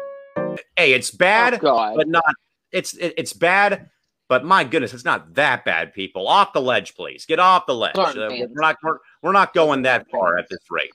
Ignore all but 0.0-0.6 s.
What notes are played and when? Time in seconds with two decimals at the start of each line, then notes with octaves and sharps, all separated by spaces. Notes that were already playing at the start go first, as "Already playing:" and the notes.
Already playing: C#5
0.36 D#3 F#3 A#3 C5 D5